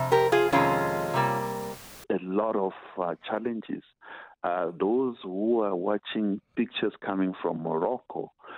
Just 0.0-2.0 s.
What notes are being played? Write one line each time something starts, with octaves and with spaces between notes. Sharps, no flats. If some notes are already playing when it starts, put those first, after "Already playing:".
Already playing: F2 C3
G4 A#4
F4 G#4
F2 C3 D#3 G#3 C#4 F4
C3 G3 A#3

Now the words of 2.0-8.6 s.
a lot of uh, challenges. Uh, those who are watching pictures coming from Morocco,